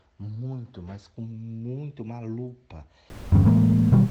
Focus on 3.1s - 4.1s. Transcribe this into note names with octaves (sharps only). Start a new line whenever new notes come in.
G1 E2 G2 C#3
A2 E3 G#3 A#3
B2 D#3 F#3 G3